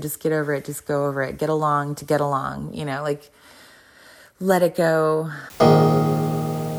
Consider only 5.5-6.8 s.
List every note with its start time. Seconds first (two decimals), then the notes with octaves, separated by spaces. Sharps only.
5.60 A#1 G#2 D#3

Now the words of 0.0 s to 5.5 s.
Just get over it. Just go over it. Get along to get along. You know, like let it go